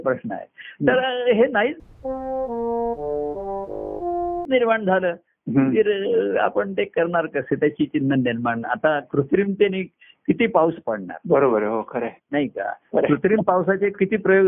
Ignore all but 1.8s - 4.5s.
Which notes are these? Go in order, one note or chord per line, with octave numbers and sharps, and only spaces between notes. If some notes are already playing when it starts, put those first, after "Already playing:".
C4
A#3
D3
G3
G#1
F4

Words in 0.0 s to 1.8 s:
प्रश्न आहे. तर हे नाहीच